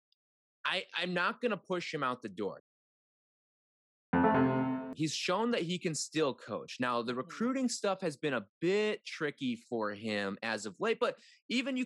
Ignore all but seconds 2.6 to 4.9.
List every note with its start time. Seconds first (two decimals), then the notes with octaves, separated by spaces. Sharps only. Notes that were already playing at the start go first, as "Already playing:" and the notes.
4.13 F2
4.24 A3
4.34 C3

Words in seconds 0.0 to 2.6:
I, I'm not going to push him out the door.